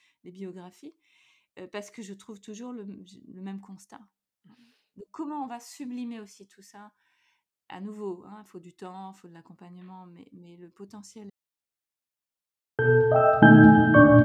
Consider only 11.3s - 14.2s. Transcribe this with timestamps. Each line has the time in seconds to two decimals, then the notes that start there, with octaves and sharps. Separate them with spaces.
12.79 B2 A4 G6
13.12 D#5 E5 G5 E6
13.42 B2 D#3 A3 D#4 G#5 G6
13.63 F2
13.94 C2 A#2 D4 D5 C#6 G6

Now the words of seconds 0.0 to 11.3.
les biographies, euh, parce que je trouve toujours le, le même constat comment on va sublimer aussi tout ça? À nouveau, il hein, faut du temps, il faut de l'accompagnement, mais, mais le potentiel